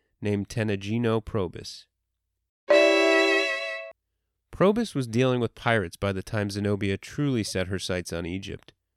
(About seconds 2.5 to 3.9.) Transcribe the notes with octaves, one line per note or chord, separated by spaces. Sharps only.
E4 G4 C#5 D5 E5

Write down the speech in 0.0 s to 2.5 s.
named Tenagino Probus.